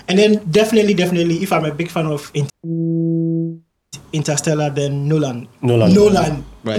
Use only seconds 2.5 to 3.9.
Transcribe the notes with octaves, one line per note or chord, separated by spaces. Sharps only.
E3